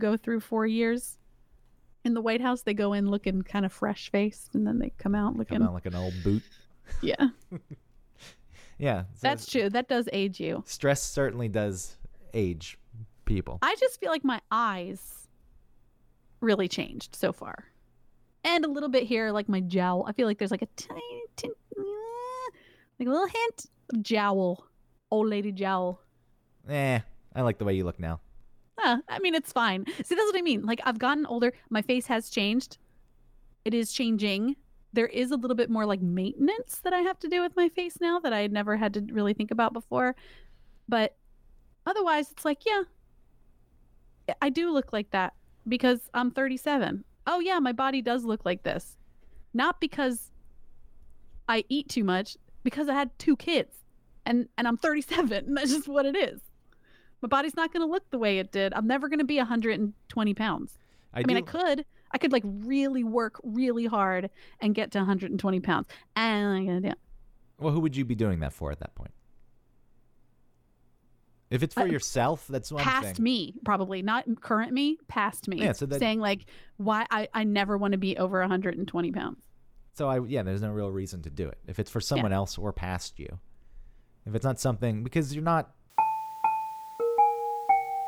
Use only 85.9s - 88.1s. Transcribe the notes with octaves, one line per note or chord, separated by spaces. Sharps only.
A5
A5
A#4
G#5
G5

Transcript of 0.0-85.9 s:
go through four years in the White House, they go in looking kind of fresh faced and then they come out looking, Come out like an old boot. yeah. Yeah, so That's true. That does age you. Stress certainly does age people. I just feel like my eyes really changed so far. And a little bit here, like my jowl. I feel like there's like a tiny, tin- like a little hint of jowl. Old lady jowl. Eh, I like the way you look now. Ah, I mean, it's fine. See, that's what I mean. Like, I've gotten older. My face has changed. It is changing. There is a little bit more like maintenance that I have to do with my face now that I had never had to really think about before. But otherwise, it's like, yeah, I do look like that because I'm 37. Oh, yeah, my body does look like this. Not because I eat too much, because I had two kids and, and I'm 37. And that's just what it is. My body's not going to look the way it did. I'm never going to be 120 pounds. I, I, mean, I could. I could like really work really hard and get to 120 pounds. And I'm going to do it. Well, who would you be doing that for at that point? If it's for Uh, yourself, that's one past thing. me, probably not current me, past me. Yeah, so that- saying like, why I, I never want to be over 120 pounds. So I yeah, there's no real reason to do it. If it's for someone else or past you. If it's not something because you're not